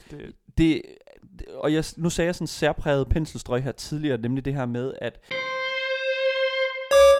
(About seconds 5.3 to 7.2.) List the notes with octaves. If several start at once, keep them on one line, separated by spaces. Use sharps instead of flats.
C5
C#5 D6